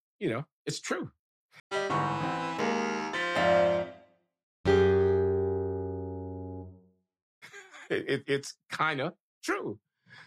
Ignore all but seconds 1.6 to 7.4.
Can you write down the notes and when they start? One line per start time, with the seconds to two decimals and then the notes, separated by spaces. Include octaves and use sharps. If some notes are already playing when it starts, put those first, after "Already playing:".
1.71 G3 G4 D#5
1.90 G1 G#2 E3 C#6
2.20 A1 C4
2.58 D#2 G#3 A#3 D#4
3.13 F3 A6 B6
3.35 F2 G#2 D5 E5 F5
4.65 F#2 G4 G#4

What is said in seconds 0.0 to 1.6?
you know, it's true.